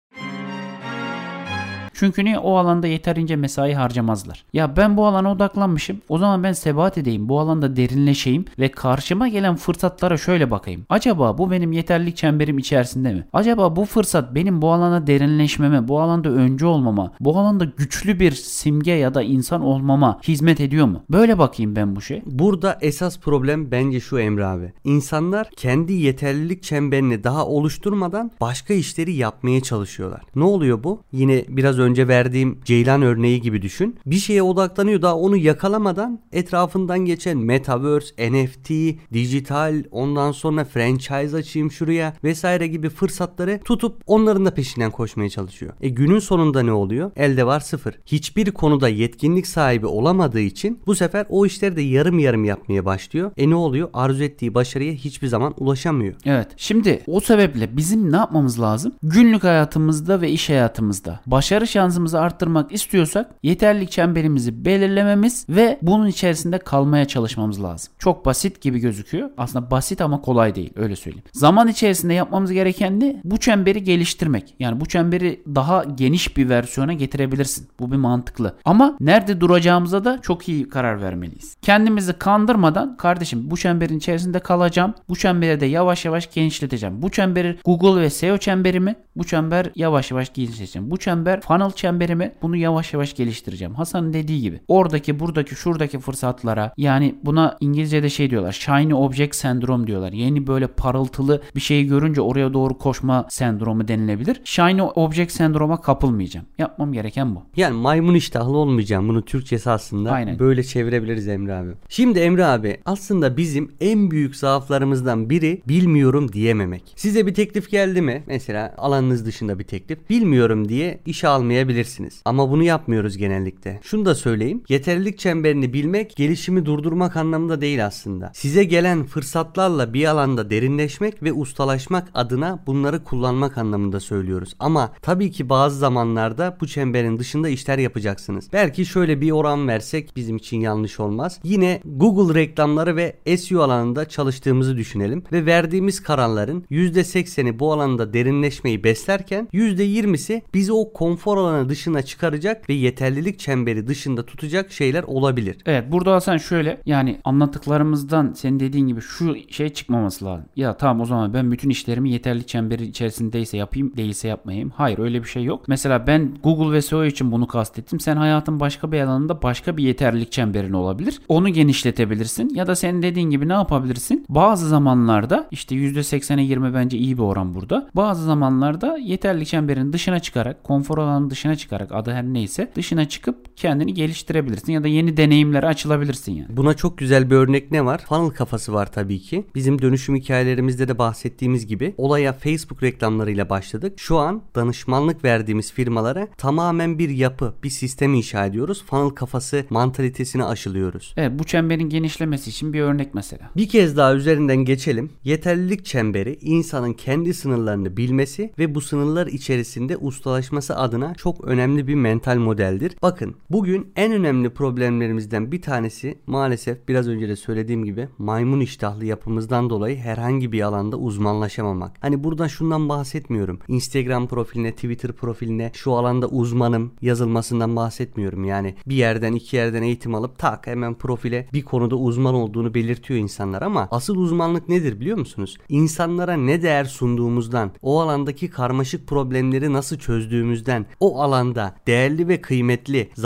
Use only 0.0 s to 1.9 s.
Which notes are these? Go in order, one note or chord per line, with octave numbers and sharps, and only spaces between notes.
C#3 G3 C4 C6
A#5
C3 F3 A#3 C#4 A#5
G2 G3 C4 G#5